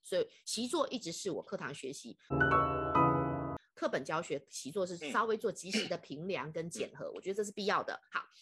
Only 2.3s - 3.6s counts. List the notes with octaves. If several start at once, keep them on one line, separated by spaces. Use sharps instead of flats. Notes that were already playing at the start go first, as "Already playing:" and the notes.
Already playing: D#2 C#3 E3 E6
F#6
C#6 E6
C#3 E3 B5 D#6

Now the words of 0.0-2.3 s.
所以习作一直是我课堂学习、